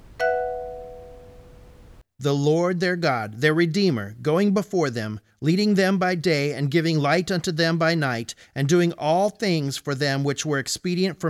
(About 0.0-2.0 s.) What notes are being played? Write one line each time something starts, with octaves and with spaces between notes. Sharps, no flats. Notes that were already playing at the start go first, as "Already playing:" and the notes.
B4 E5 F#5 F#6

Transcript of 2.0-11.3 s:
the Lord their God, their Redeemer, going before them, leading them by day and giving light unto them by night, and doing all things for them which were expedient for